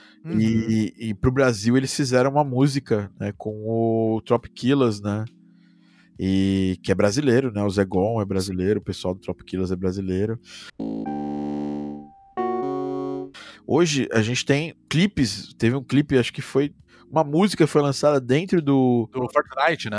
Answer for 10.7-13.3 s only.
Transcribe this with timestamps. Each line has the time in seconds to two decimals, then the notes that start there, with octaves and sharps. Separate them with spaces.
10.79 A1
11.06 D2 G5
12.37 A#2 F#4
12.62 C#3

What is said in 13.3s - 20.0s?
Hoje a gente tem clipes, teve um clipe, acho que foi uma música foi lançada dentro do Do Fortnite, né?